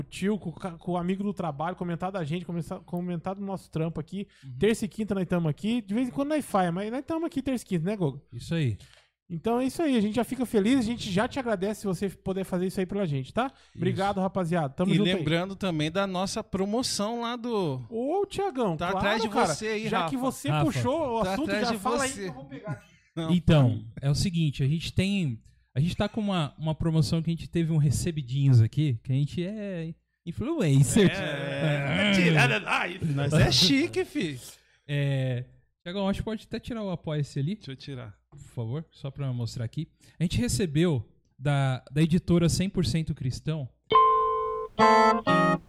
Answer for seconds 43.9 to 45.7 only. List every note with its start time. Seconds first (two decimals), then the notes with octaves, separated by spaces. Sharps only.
43.92 A4 B4 C6
44.79 A3 A#3 A4 C5 E5
45.27 E3 F#3 C#4 D#5